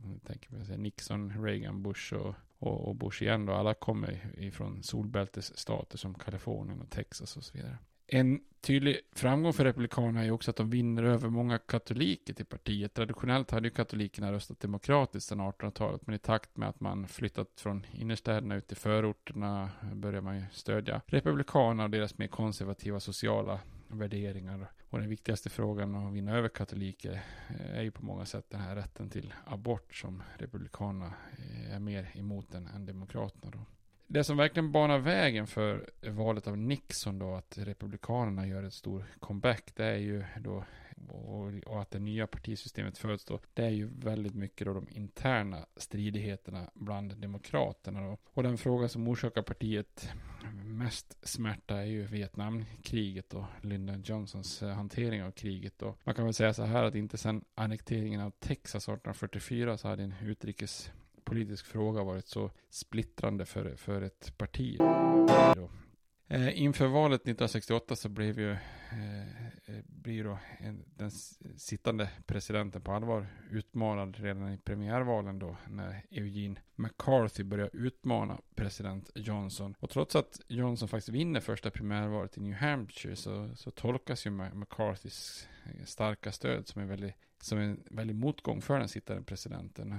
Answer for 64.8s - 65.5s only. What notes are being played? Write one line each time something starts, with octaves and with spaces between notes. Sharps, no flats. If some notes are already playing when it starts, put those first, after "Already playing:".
Already playing: C3 E3 G3 A#3 E4
C3 E3 G3 A#3 E4